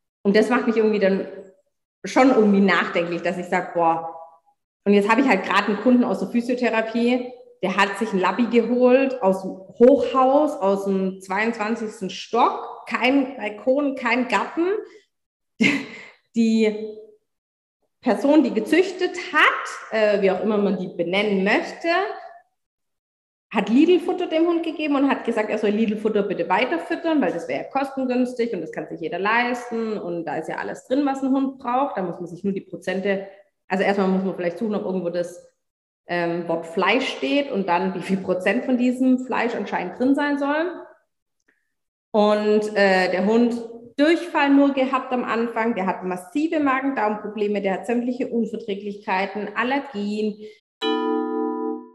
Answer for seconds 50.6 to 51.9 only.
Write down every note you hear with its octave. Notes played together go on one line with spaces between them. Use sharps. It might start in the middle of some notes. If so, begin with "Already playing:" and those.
B3 D#4 F4 A4 G5 B5